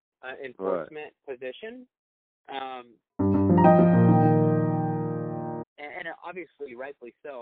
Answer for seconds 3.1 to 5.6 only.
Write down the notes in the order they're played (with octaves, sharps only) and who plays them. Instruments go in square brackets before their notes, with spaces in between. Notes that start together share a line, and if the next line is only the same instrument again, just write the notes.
[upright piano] G2
G2
F3
A#5
F3 D#5 G5
F3
A#2
D#3
D#3